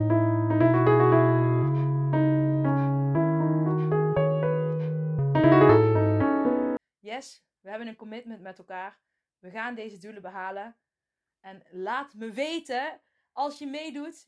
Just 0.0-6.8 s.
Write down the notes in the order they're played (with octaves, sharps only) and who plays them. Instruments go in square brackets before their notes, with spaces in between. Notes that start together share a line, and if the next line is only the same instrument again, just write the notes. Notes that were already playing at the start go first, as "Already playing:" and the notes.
Already playing: [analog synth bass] A2 [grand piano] D#4
[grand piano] E4
D#4
[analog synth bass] B2 [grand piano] E4
[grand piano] F#4
G#4
F#4
E4
[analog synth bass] C#3
[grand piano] D#4
C#4
[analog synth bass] D#3 [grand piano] E4
[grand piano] D#4
F#4
G#4
[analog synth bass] D#3 [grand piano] C#5
[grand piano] B4
[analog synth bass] C#3
[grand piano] D#4
[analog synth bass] C#3 [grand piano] E4
[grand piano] F#4
G#4
[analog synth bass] A2 [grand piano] A4
[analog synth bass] G#2 [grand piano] D#4
[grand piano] C#4
B3